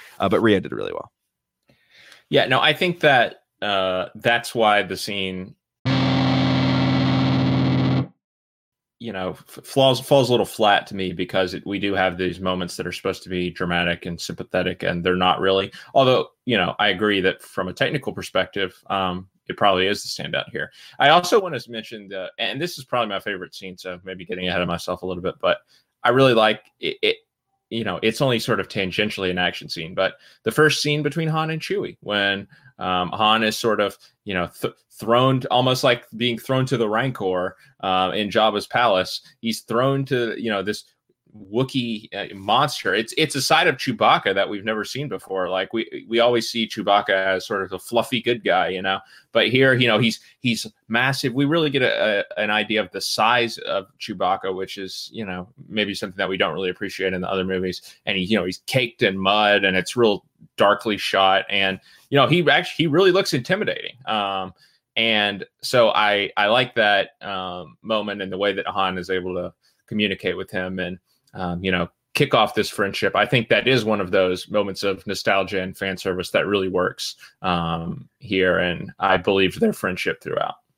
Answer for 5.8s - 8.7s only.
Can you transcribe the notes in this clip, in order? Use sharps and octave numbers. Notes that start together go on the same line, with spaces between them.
F#2 C3